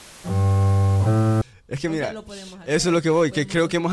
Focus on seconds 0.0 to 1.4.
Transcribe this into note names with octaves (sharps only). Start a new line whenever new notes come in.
G2
A2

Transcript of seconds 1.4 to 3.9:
Es que mira, lo podemos hacer, eso es lo que voy, que creo que hemos